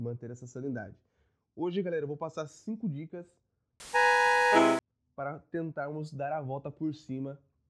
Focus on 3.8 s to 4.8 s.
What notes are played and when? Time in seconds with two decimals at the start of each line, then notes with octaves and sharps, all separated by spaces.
3.94 B4 G#5 A#5
4.53 C3 G#3 E4